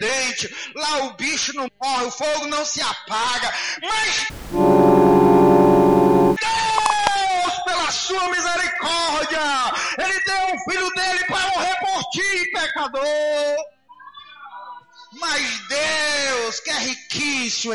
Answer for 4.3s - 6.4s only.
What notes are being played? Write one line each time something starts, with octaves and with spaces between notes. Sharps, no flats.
C#3 F#3 G3 D4 F4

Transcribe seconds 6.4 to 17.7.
Deus, pela sua misericórdia, Ele deu o filho dele para morrer por ti, pecador. Mas Deus, que é riquíssimo